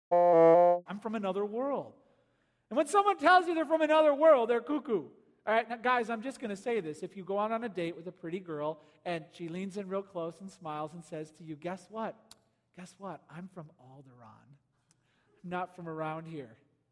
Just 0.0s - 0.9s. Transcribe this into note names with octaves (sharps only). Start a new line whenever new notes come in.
F3
E3
F3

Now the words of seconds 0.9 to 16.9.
I'm from another world. And when someone tells you they're from another world, they're cuckoo. All right, now, guys, I'm just going to say this. If you go out on a date with a pretty girl and she leans in real close and smiles and says to you, Guess what? Guess what? I'm from Alderaan, not from around here.